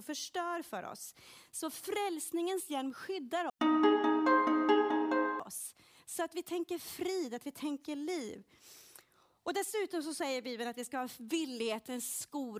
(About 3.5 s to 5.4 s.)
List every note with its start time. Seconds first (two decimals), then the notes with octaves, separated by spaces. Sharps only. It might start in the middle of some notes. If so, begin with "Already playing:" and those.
3.61 D#4
3.83 G#4
4.04 D#4
4.26 C5
4.47 D#4
4.69 G#4
4.90 D#4
5.11 C5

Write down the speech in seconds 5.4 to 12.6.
oss. Så att vi tänker frid, att vi tänker liv. Och dessutom så säger Bibeln att vi ska ha villighetens skor